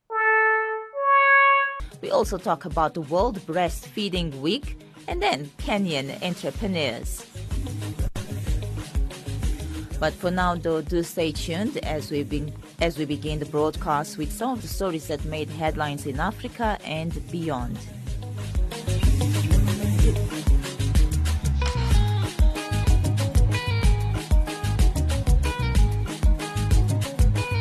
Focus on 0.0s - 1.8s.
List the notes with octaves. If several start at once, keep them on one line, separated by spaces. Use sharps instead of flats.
A4
C#5